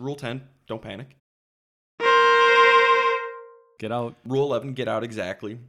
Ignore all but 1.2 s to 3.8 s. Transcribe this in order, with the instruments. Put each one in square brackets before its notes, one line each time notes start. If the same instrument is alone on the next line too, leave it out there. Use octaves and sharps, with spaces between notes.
[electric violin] A#4 C5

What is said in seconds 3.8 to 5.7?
Get out. Rule 11, get out exactly.